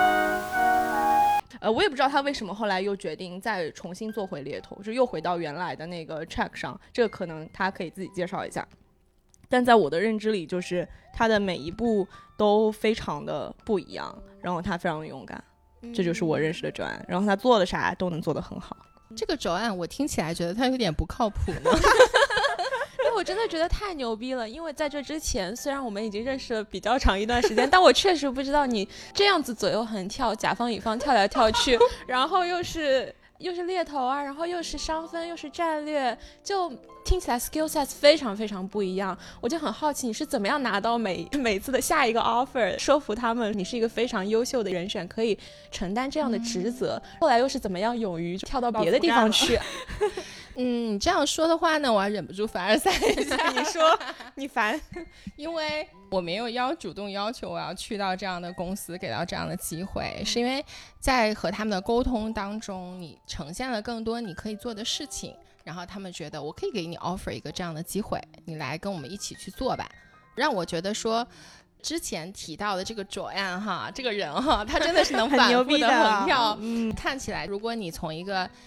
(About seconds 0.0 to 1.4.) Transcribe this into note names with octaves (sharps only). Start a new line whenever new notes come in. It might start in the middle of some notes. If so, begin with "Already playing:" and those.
Already playing: G#3 D#4 F#4 F#5
A#3 D#4 F#4 F#5
G#5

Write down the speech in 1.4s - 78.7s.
呃，我也不知道他为什么后来又决定再重新做回猎头，就又回到原来的那个 track 上。这个可能他可以自己介绍一下。但在我的认知里，就是他的每一步都非常的不一样，然后他非常的勇敢，这就是我认识的周安。然后他做的啥都能做得很好。这个周安，我听起来觉得他有点不靠谱呢。我真的觉得太牛逼了，因为在这之前，虽然我们已经认识了比较长一段时间，但我确实不知道你这样子左右横跳，甲方乙方跳来跳去，然后又是又是猎头啊，然后又是商分，又是战略，就 听起来 skill sets 非常非常不一样。我就很好奇，你是怎么样拿到每每次的下一个 offer，说服他们你是一个非常优秀的人选，可以 承担这样的职责，后来又是怎么样勇于跳到别的地方去？嗯，你这样说的话呢，我还忍不住凡尔赛一下。你说你烦，因为我没有要主动要求我要去到这样的公司，给到这样的机会，是因为 在和他们的沟通当中，你呈现了更多你可以做的事情，然后他们觉得我可以给你 offer 一个这样的机会，你来跟我们一起去做吧，让我觉得说。之前提到的这个卓安哈，这个人哈，他真的是能反复的横跳。嗯，看起来，如果你从一个